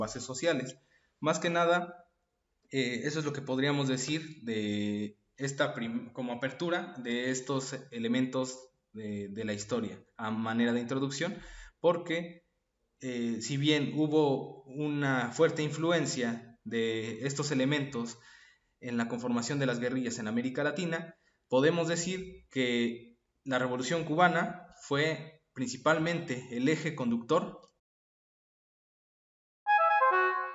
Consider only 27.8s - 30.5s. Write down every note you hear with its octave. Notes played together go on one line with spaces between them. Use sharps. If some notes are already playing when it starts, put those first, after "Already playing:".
G#5
E5
G#5
C5
F#4